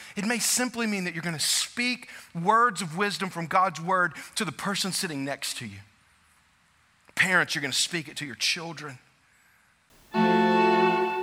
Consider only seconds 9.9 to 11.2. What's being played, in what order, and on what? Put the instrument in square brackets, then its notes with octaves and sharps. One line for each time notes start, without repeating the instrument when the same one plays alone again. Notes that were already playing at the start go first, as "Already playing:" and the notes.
[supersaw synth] F3 A3 [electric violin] F#4 [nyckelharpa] A5